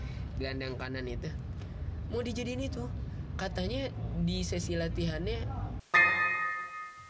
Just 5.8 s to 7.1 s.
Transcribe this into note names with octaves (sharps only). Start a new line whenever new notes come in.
D#6 A6 A#6 C7 D#7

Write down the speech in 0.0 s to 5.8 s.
gelandang kanan itu mau dijadiin itu katanya di sesi latihannya